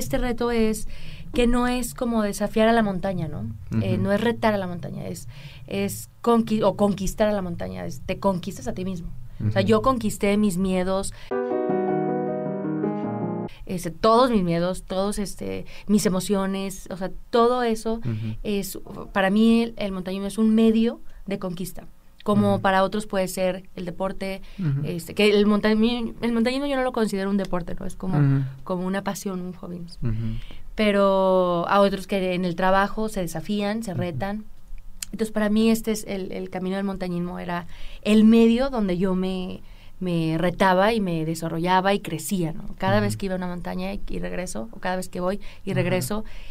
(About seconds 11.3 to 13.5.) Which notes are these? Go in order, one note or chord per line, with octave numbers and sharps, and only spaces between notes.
B3 G4
D#4 F#4
G3 F#4
D#3 F#4
B3
D#4
G3
D#3
G#3
A#2
F3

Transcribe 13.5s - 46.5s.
este, todos mis miedos, todos este, mis emociones, o sea, todo eso es, para mí el, el montañismo es un medio de conquista. Como Ujú. para otros puede ser el deporte, Ujú. este, que el montañismo, el montañismo yo no lo considero un deporte, ¿no? Es como, Ujú. como una pasión, un hobby. pero a otros que en el trabajo se desafían, se retan. Entonces, para mí este es el, el camino del montañismo, era el medio donde yo me, me retaba y me desarrollaba y crecía, ¿no? Cada vez que iba a una montaña y, y regreso, o cada vez que voy y regreso,